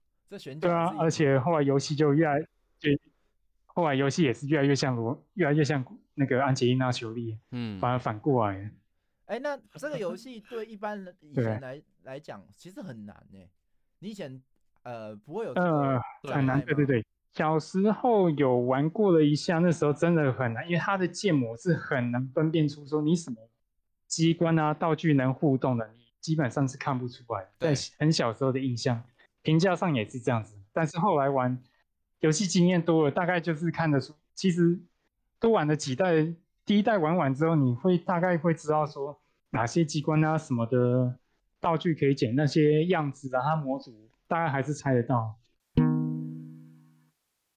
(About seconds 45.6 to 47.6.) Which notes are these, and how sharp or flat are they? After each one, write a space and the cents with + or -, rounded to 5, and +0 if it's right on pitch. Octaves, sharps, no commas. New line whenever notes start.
D#3 +0 B3 +5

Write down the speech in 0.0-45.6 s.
这选对啊，而且后来游戏就越来就后来游戏也是越来越像罗，越来越像那个安吉丽娜·裘丽，嗯反而反过来了。哎，那这个游戏对一般人以对前来来讲，其实很难呢。你以前呃不会有这呃个，很难，对对对。小时候有玩过了一下，那时候真的很难，因为它的建模是很难分辨出说你什么机关啊、道具能互动的，你基本上是看不出来。在很小时候的印象，评价上也是这样子。但是后来玩游戏经验多了，大概就是看得出，其实多玩了几代，第一代玩完之后，你会大概会知道说哪些机关啊、什么的道具可以捡，那些样子啊、它模组大概还是猜得到。